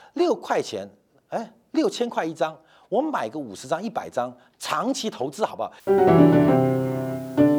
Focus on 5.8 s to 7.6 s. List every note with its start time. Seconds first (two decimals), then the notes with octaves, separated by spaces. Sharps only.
5.87 G3 G4
5.98 F#3 F#4
6.07 E3 E4
6.18 D3 D4
6.32 D3 D4
6.48 C3 C4
7.37 D3 D4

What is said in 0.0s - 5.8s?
六块钱，哎，六千块一张。”我们买个五十张、一百张，长期投资好不好？